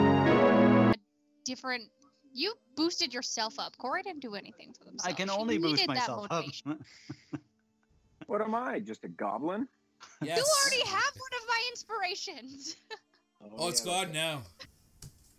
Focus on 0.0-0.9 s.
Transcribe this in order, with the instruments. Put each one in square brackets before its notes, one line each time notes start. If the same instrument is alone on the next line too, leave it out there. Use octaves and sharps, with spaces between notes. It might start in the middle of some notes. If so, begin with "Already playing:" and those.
Already playing: [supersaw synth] F#2 C#3 G#3 A#5
A#2 G#3 B3 E4 C#5